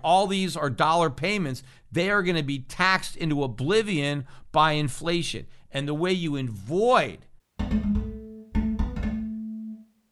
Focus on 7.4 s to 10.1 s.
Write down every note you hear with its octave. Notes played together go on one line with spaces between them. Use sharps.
B3
A3
G#3
A3
A3
B3
B3
A3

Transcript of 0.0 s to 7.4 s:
All these are dollar payments. They are going to be taxed into oblivion by inflation. And the way you avoid